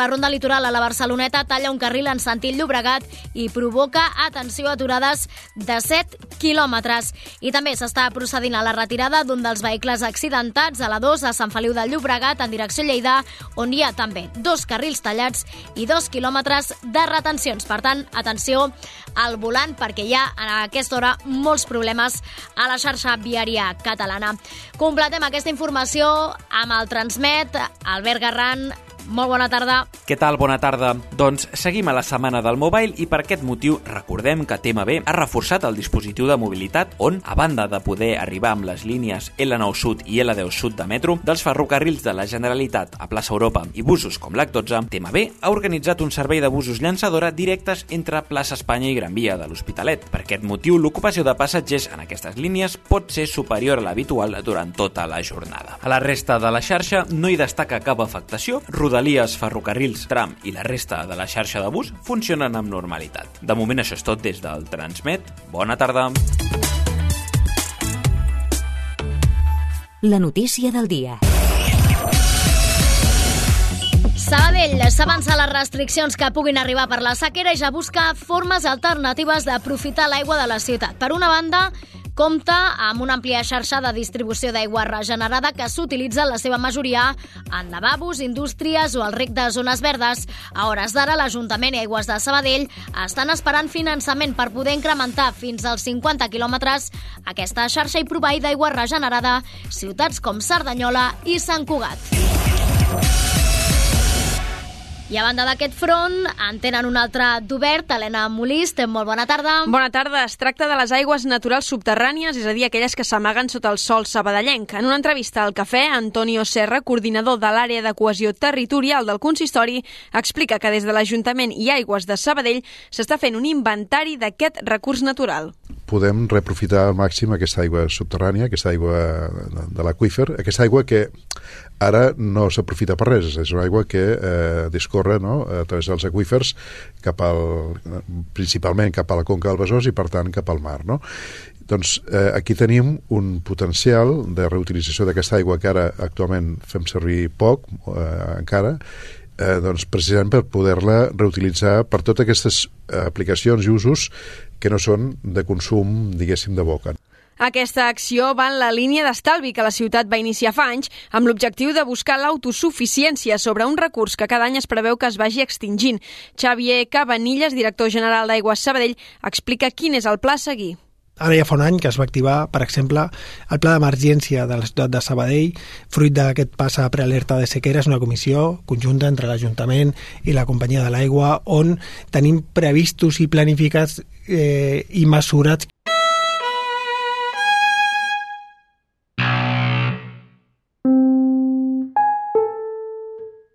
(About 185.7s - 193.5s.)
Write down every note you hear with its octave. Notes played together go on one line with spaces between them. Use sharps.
E5
B4
G#5
B1
C4
G#5
A4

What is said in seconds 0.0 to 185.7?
la Ronda Litoral a la Barceloneta, talla un carril en sentit Llobregat i provoca, atenció, aturades de 7 quilòmetres. I també s'està procedint a la retirada d'un dels vehicles accidentats a la 2 a Sant Feliu de Llobregat en direcció Lleida, on hi ha també dos carrils tallats i dos quilòmetres de retencions. Per tant, atenció al volant perquè hi ha a aquesta hora molts problemes a la xarxa viària catalana. Completem aquesta informació amb el Transmet, Albert Garran, molt bona tarda. Què tal? Bona tarda. Doncs seguim a la setmana del mobile i per aquest motiu recordem que TMB ha reforçat el dispositiu de mobilitat on, a banda de poder arribar amb les línies L9 Sud i L10 Sud de metro dels ferrocarrils de la Generalitat a Plaça Europa i busos com l'H12, TMB ha organitzat un servei de busos llançadora directes entre Plaça Espanya i Gran Via de l'Hospitalet. Per aquest motiu, l'ocupació de passatgers en aquestes línies pot ser superior a l'habitual durant tota la jornada. A la resta de la xarxa no hi destaca cap afectació, Rodalies, ferrocarrils, tram i la resta de la xarxa de bus funcionen amb normalitat. De moment això és tot des del Transmet. Bona tarda. La notícia del dia. Sabadell s'avança les restriccions que puguin arribar per la sequera i ja busca formes alternatives d'aprofitar l'aigua de la ciutat. Per una banda, compta amb una àmplia xarxa de distribució d'aigua regenerada que s'utilitza en la seva majoria en lavabos, indústries o el rec de zones verdes. A hores d'ara, l'Ajuntament i Aigües de Sabadell estan esperant finançament per poder incrementar fins als 50 quilòmetres aquesta xarxa i proveir d'aigua regenerada ciutats com Cerdanyola i Sant Cugat. I a banda d'aquest front, en tenen un altre d'obert, Helena Molist, molt bona tarda. Bona tarda. Es tracta de les aigües naturals subterrànies, és a dir, aquelles que s'amaguen sota el sol sabadellenc. En una entrevista al Cafè, Antonio Serra, coordinador de l'àrea de cohesió territorial del consistori, explica que des de l'Ajuntament i Aigües de Sabadell s'està fent un inventari d'aquest recurs natural. Podem reaprofitar al màxim aquesta aigua subterrània, aquesta aigua de l'aqüífer, aquesta aigua que ara no s'aprofita per res, és una aigua que eh, discorre no, a través dels aqüífers cap al, principalment cap a la conca del Besòs i per tant cap al mar. No? Doncs eh, aquí tenim un potencial de reutilització d'aquesta aigua que ara actualment fem servir poc eh, encara, eh, doncs precisament per poder-la reutilitzar per totes aquestes eh, aplicacions i usos que no són de consum, diguéssim, de boca. Aquesta acció va en la línia d'estalvi que la ciutat va iniciar fa anys amb l'objectiu de buscar l'autosuficiència sobre un recurs que cada any es preveu que es vagi extingint. Xavier Cabanilles, director general d'Aigües Sabadell, explica quin és el pla a seguir. Ara ja fa un any que es va activar, per exemple, el pla d'emergència de la ciutat de Sabadell, fruit d'aquest pas a prealerta de sequera, és una comissió conjunta entre l'Ajuntament i la companyia de l'aigua, on tenim previstos i planificats eh, i mesurats